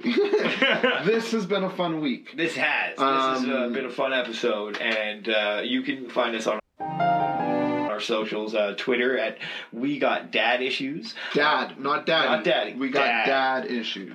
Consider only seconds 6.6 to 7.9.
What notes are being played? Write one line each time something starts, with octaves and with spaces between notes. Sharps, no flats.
D3 F3 C4 D#4 G5
F5
G5
B2 B3 D4 G#5